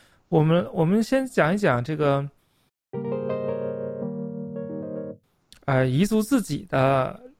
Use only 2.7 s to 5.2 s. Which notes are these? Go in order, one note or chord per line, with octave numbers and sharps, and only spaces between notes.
C#3 G3 A#3 G4 A#4
A#4
G#4 C5
C5 D#5
A#4 C#5
D#3 G3 A#3
A#4 C#5
D#4 G4
C5 D#5
A#4 C#5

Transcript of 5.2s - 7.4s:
呃，彝族自己的